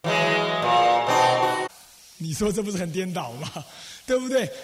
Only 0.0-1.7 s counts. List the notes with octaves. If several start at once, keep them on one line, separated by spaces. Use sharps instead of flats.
E3 F#3 G#3
A#2
B2 C4 D#4
F#4